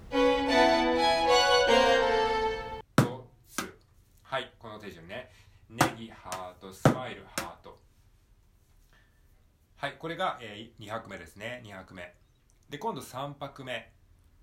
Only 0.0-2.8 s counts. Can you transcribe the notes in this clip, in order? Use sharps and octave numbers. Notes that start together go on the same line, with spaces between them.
C#4 B4
B3 E4 B4 F#5 A5
E4 G#5
B4 C#5 F#5 F#6
A#3 C4 A#4 C5 A#5 G6
A4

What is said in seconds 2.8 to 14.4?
ド、ツ。はい、この手順ね。ネギ、ハート、スマイル、ハート。はい、これが、えー、2拍目ですね。2拍目。で、今度3拍目。